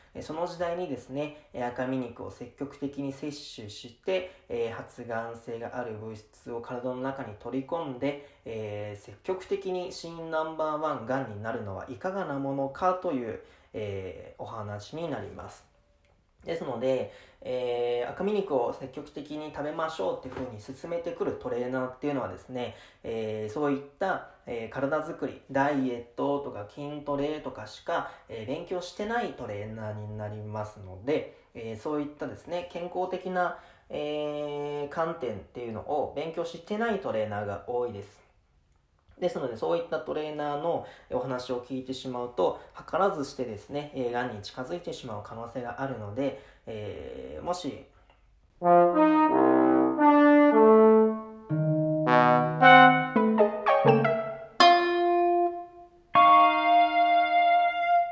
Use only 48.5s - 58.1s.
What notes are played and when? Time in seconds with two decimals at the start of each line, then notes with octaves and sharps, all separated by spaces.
48.63 F3
48.93 D#4
49.29 C2
49.99 D4
50.53 A3
51.49 D#3
52.07 B2
52.61 C4 F#5
53.16 A3 B4
53.38 G#4 D#5 A5
53.66 C#5 D#5 G5 G#5 C#6
53.85 C#3 A3 A#3 G5 E7
54.04 E5
54.60 F4
56.15 D#4 F5 C#6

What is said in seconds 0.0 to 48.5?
その時代にですね、赤身肉を積極的に摂取して、発がん性がある物質を体の中に取り込んで、積極的に新ナンバーワンがんになるのはいかがなものかという、お話になります。ですので、えー、赤身肉を積極的に食べましょうっていう風に進めてくるトレーナーっていうのはですね、えー、そういった、えー、体づくり、ダイエットとか筋トレとかしか、え勉強してないトレーナーになりますので、えそういったですね、健康的な、え観点っていうのを勉強してないトレーナーが多いです。ですので、そういったトレーナーのお話を聞いてしまうと、図らずしてですね、えー、癌に近づいてしまう可能性があるので、えー、もし、